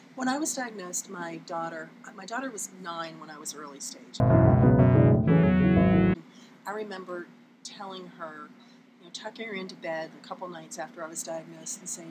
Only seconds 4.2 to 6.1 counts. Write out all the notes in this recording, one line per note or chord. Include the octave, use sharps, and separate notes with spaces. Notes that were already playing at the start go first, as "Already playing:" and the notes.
Already playing: G#1 B2
F#2 E3
C#2
C#3 F#3 B3
F#2 B2
C#3 E3 G#3 D4
A2
E3 F#3 A3 C#4 G#4
E2 F#3
C#3 E3
G#1
E3 A3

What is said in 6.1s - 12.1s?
and I remember telling her, you know, tucking her into bed a couple nights after I was diagnosed and saying,